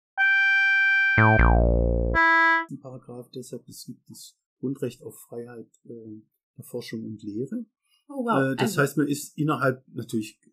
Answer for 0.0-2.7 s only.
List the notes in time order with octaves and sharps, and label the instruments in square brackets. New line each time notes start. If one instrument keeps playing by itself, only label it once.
[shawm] G5
[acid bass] A2
A#1
[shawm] E4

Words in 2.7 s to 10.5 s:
einen Paragraph, deshalb es gibt das Grundrecht auf Freiheit äh, der Forschung und Lehre. Oh, wow. Äh, das also. heißt, man ist innerhalb natürlich